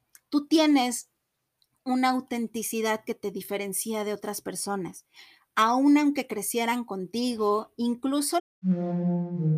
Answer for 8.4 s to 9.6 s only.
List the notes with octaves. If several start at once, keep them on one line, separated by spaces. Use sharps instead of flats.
F#3
F3
D#3